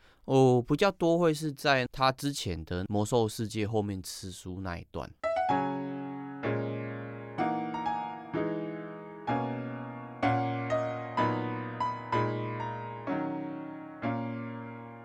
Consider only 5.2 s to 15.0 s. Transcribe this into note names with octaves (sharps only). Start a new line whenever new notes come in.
E5
F#5
C#3 F#3 C#4 G#5
A#2 G#3 C#4
E3 A#3 D#4 F#5
A#5
G#5
E3 G#3 D#4
B2 A#3 C#4 G#5
A#2 A#3 C#4 F#5
D#5
A#2 F#3 B3 D#4 B5
B5
A#2 G#3 D#4 B5
A#5
D#3 F#3 C#4
A#2 A#3 C#4